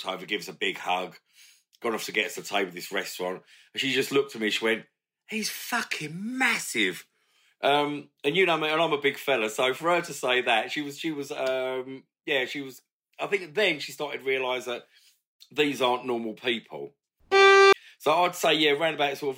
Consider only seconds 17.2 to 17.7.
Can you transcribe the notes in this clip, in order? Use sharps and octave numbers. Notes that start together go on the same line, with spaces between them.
G4